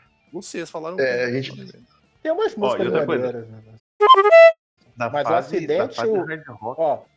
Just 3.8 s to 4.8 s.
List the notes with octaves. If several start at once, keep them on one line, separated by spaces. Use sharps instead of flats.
G#4
C6
G4
G#4
E5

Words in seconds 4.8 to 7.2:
Mas o fase, acidente, o- hard rock, Ó,